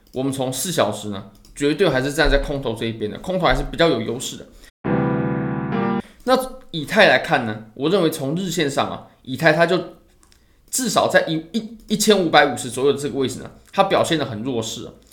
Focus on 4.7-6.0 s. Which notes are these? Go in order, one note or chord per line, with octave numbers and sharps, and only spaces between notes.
D2 C3 E3 G3
A#2 G3 A#3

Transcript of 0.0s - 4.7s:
我们从四小时呢，绝对还是站在空头这一边的，空头还是比较有优势的。